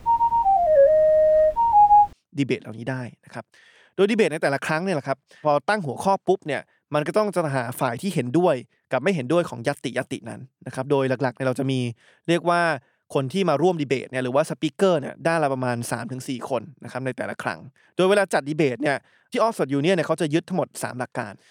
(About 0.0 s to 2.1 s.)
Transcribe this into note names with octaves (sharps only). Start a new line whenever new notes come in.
A#5
A#5
A#5
G5
F5
D#5
C#5
D#5
A#5
G#5
G#5